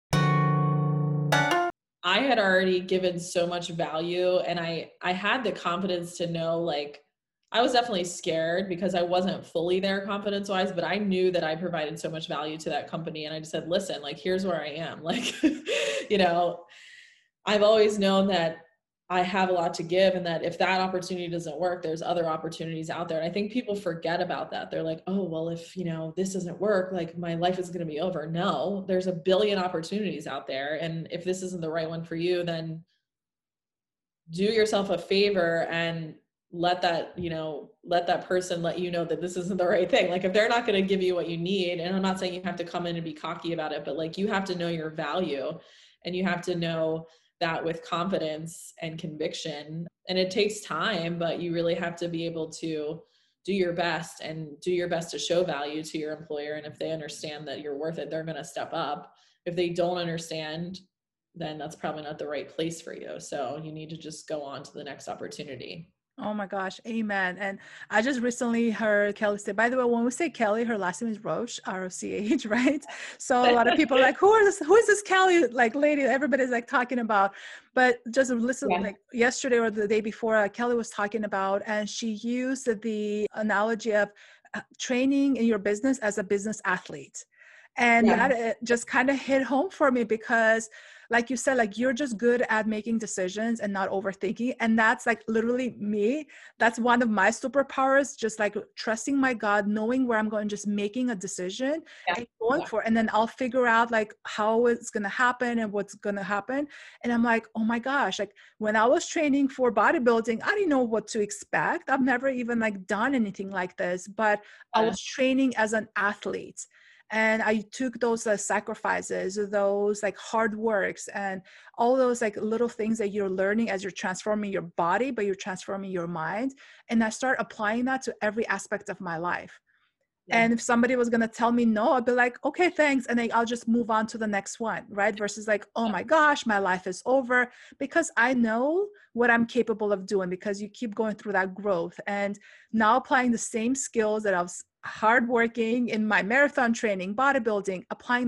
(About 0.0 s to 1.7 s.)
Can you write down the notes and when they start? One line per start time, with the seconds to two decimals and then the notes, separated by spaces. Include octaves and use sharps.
0.13 D3 F3 F#4
1.32 C#4 D4 F#5
1.51 F4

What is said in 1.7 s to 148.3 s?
I had already given so much value and I I had the confidence to know like I was definitely scared because I wasn't fully there confidence wise, but I knew that I provided so much value to that company and I just said, "Listen, like here's where I am." Like you know, I've always known that I have a lot to give and that if that opportunity doesn't work, there's other opportunities out there. And I think people forget about that. They're like, oh, well, if, you know, this doesn't work, like my life is going to be over. No, there's a billion opportunities out there. And if this isn't the right one for you, then do yourself a favor and let that, you know, let that person let you know that this isn't the right thing. Like if they're not going to give you what you need, and I'm not saying you have to come in and be cocky about it, but like you have to know your value and you have to know that with confidence and conviction. And it takes time, but you really have to be able to do your best and do your best to show value to your employer. And if they understand that you're worth it, they're going to step up. If they don't understand, then that's probably not the right place for you. So you need to just go on to the next opportunity. Oh my gosh, amen. And I just recently heard Kelly say, by the way, when we say Kelly, her last name is Roach, R O C H, right? So a lot of people are like, who are this, who is this Kelly like lady everybody's like talking about? But just listen, yeah. like yesterday or the day before, uh, Kelly was talking about, and she used the analogy of uh, training in your business as a business athlete. And yeah. that uh, just kind of hit home for me because like you said like you're just good at making decisions and not overthinking and that's like literally me that's one of my superpowers just like trusting my god knowing where i'm going just making a decision yeah. and going yeah. for it and then i'll figure out like how it's going to happen and what's going to happen and i'm like oh my gosh like when i was training for bodybuilding i didn't know what to expect i've never even like done anything like this but i was training as an athlete and i took those uh, sacrifices those like hard works and all those like little things that you're learning as you're transforming your body but you're transforming your mind. And i start applying that to every aspect of my life. Yeah. and if somebody was going to tell me no i'd be like okay thanks. And then i'll just move on to the next one right? Versus like oh my gosh my life is over. Because i know what i'm capable of doing because you keep going through that growth. And now applying the same skills that i was hardworking in my marathon training, bodybuilding, applying